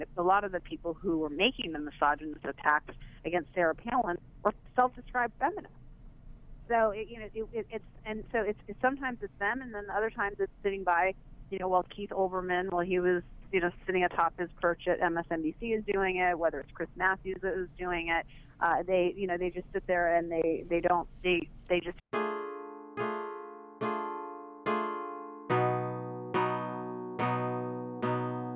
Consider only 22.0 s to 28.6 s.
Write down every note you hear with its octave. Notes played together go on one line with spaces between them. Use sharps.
A3 D4 F4 G#4
A3 D4 F4 G#4
A3 D4 F4 G#4
A3 D4 F4 G#4
B2 F#3 B3 D#4
B2 F#3 B3 D#4
B2 F#3 B3 D#4
B2 F#3 B3 D#4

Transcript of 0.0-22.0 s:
That a lot of the people who were making the misogynist attacks against Sarah Palin were self-described feminists. So it, you know, it, it, it's and so it's, it's sometimes it's them, and then other times it's sitting by, you know, while Keith Olbermann, while he was you know sitting atop his perch at MSNBC is doing it, whether it's Chris Matthews that is doing it. Uh, they you know they just sit there and they they don't they they just